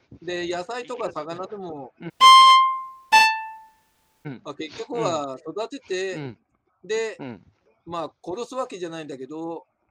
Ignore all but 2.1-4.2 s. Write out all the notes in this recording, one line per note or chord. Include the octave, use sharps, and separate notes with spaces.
C6
A5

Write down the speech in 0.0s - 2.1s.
で、野菜とか魚でも、